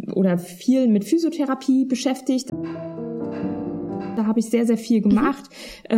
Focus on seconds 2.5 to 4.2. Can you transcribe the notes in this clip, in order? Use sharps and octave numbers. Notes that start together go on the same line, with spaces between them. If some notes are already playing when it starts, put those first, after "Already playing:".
E3
E4
A#3
G2
A1
F3
G3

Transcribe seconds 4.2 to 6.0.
Da habe ich sehr, sehr viel mhm. gemacht, mhm.